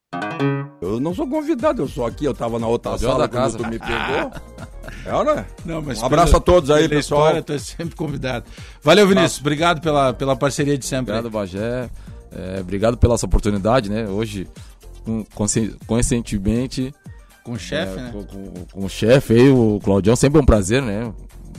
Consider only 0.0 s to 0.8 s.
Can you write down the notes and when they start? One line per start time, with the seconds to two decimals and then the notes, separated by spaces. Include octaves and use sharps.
0.13 F2
0.22 G#2
0.31 E3
0.39 C#3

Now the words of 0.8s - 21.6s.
Eu não sou convidado, eu sou aqui, eu tava na outra Claudião sala quando casa. tu me pegou. É, não é? Não, mas um abraço pela, a todos aí, pessoal. História, tu é sempre convidado. Valeu, Vinícius. Tá. Obrigado pela, pela parceria de sempre. Obrigado, Bagé. É, obrigado pela essa oportunidade, né? Hoje, conscientemente, com o chefe, é, né? Com, com, com o chefe aí, o Claudião, sempre é um prazer, né?